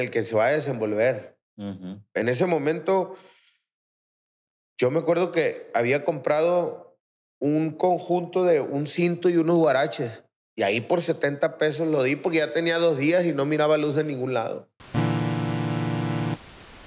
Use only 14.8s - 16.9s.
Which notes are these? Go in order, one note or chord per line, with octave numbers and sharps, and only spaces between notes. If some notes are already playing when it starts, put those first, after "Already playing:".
A#2 D3 E3